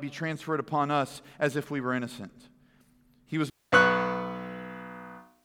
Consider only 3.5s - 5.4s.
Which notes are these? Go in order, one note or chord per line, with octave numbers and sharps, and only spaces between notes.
B1 B3 B4 C#6 F#6